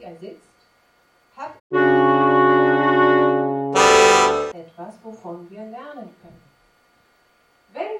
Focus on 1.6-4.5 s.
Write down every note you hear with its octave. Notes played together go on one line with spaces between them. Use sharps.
C#3 D4 F#4
D2 G3 B3 A4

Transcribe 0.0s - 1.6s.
er sitzt, hat